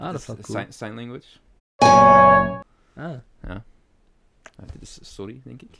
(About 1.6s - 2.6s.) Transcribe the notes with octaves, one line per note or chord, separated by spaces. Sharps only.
F#1 E2 A#2 C#5 G#5